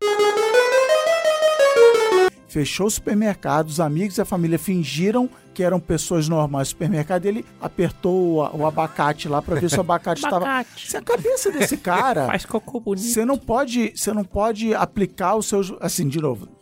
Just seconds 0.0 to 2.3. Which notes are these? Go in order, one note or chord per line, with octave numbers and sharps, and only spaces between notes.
G#4
G#4
A4
B4
C5
D#5
E5
D#5
D#5
C#5
A#4
A4
F#4